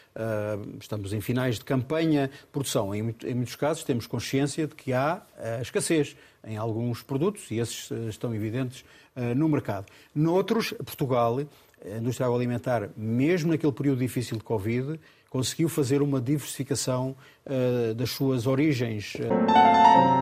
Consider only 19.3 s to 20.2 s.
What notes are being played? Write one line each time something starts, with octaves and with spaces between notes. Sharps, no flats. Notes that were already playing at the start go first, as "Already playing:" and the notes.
Already playing: A#2 F#3 A3 C4
A5
F#5
F5
A5
A#5
C3 F#3 C4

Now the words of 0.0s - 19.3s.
Uh, estamos em finais de campanha de produção. Em, em, muitos casos temos consciência de que há uh, escassez em alguns produtos e esses estão evidentes no mercado. Noutros, Portugal, a indústria agroalimentar, mesmo naquele período difícil de Covid, conseguiu fazer uma diversificação das suas origens